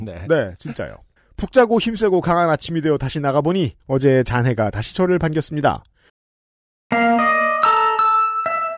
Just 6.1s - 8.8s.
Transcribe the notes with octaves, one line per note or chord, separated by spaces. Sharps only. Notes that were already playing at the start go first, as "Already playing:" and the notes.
A#3 F5
D5 D#5
A4 A#5 E6
E6
E5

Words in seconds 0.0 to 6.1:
네. 네, 진짜요. 푹 자고 힘세고 강한 아침이 되어 다시 나가보니 어제의 잔해가 다시 저를 반겼습니다.